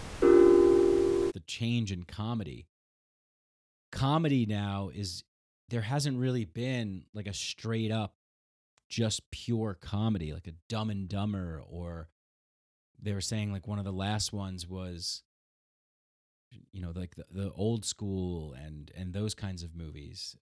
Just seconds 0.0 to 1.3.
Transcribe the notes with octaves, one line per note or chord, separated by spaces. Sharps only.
C#4 D4 F4 G4 A#4